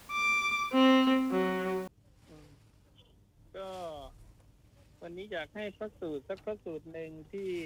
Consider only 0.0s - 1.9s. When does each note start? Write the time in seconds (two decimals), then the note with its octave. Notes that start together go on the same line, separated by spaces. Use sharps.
0.12 D6
0.73 C4
1.32 F#3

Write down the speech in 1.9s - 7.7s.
อืมก็วันนี้อยากให้พระสูตรสักพระสูตรหนึ่งที่